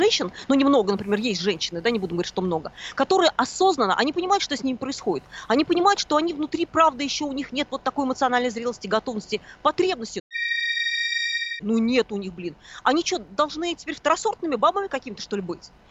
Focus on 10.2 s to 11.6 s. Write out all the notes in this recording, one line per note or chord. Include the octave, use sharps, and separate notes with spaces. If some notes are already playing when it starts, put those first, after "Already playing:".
A#6 D7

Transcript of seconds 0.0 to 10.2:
женщин, ну немного, например, есть женщины, да, не буду говорить, что много, которые осознанно, они понимают, что с ними происходит, они понимают, что они внутри правда еще у них нет вот такой эмоциональной зрелости, готовности, потребности.